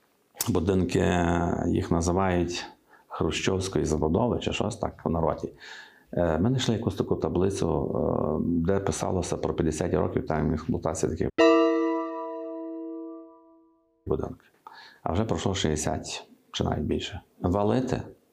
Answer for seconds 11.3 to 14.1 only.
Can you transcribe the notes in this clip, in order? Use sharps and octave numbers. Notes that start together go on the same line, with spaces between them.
E4 A#4 E5 B5 D6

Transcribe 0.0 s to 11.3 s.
будинки, їх називають Хрущовської забудови чи щось так в народі. Е, Ми знайшли якусь таку таблицю, е, де писалося про 50 років там експлуатації таких